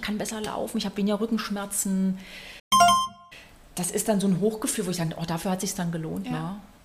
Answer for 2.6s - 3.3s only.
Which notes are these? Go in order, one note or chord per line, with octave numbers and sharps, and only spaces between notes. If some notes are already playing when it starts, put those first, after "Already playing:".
C6
F5
C6